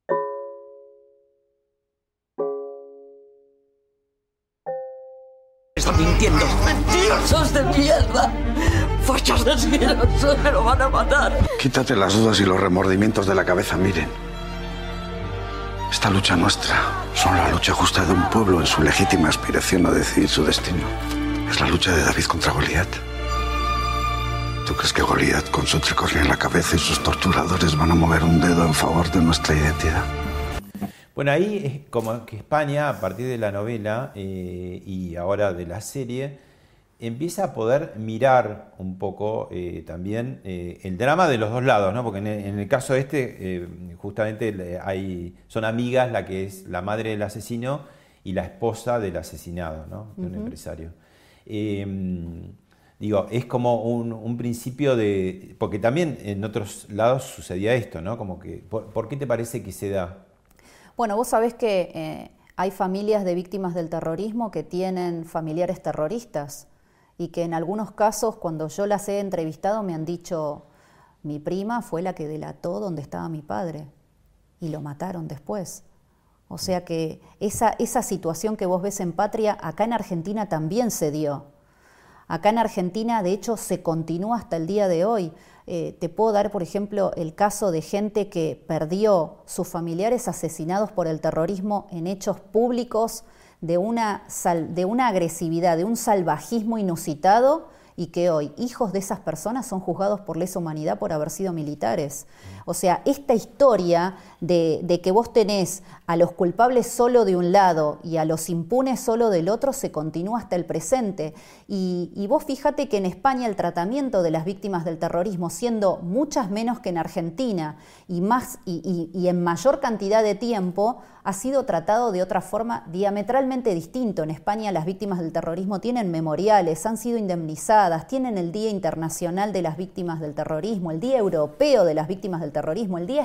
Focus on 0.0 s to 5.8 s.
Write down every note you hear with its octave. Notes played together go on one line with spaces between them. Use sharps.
F4 G#4 C#5 E5
C#4 F4 G#4 C#5 F5
C5 E5 G5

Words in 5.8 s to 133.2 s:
está mintiendo. ¡Mentirosos de mierda! ¡Fachas asquerosos! ¡Me lo van a matar! Quítate las dudas y los remordimientos de la cabeza, miren. Esta lucha nuestra son la lucha justa de un pueblo en su legítima aspiración a decidir su destino. Es la lucha de David contra Goliat. ¿Tú crees que Goliat, con su tricornio en la cabeza y sus torturadores, van a mover un dedo en favor de nuestra identidad? Bueno, ahí es como que España, a partir de la novela eh, y ahora de la serie, empieza a poder mirar un poco eh, también eh, el drama de los dos lados, ¿no? porque en el, caso este, justamente hay, son amigas la que es la madre del asesino y la esposa del asesinado, ¿no? de un empresario. Em, digo, es como un, principio de. Porque también en otros lados sucedía esto, ¿no? Como que. ¿Por, qué te parece que se da? Bueno, vos sabés que eh, hay familias de víctimas del terrorismo que tienen familiares terroristas y que en algunos casos, cuando yo las he entrevistado, me han dicho, mi prima fue la que delató donde estaba mi padre y lo mataron después. O sea que esa, esa situación que vos ves en Patria, acá en Argentina también se dio. Acá en Argentina, de hecho, se continúa hasta el día de hoy. Eh, te puedo dar, por ejemplo, el caso de gente que perdió sus familiares asesinados por el terrorismo en hechos públicos de una, de una agresividad, de un salvajismo inusitado y que hoy hijos de esas personas son juzgados por lesa humanidad por haber sido militares. O sea, esta historia de, que vos tenés a los culpables solo de un lado y a los impunes solo del otro se continúa hasta el presente. Y, vos fíjate que en España el tratamiento de las víctimas del terrorismo, siendo muchas menos que en Argentina y, más, y en mayor cantidad de tiempo, ha sido tratado de otra forma diametralmente distinto. En España las víctimas del terrorismo tienen memoriales, han sido indemnizadas, tienen el Día Internacional de las Víctimas del Terrorismo, el Día Europeo de las Víctimas del Terrorismo, el Día